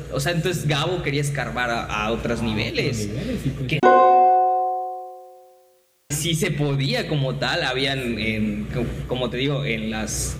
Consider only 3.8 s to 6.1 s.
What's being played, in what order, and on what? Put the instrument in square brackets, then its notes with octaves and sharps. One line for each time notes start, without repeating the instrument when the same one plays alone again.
[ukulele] F#4 C5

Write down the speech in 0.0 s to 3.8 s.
o- sea, entonces Gabo quería escarbar a, a otros A niveles. otros niveles, y pues que ya.